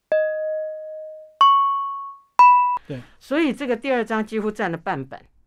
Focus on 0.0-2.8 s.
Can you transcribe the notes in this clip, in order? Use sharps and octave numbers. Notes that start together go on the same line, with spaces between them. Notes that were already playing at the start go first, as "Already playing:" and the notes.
D#5
C#6
B5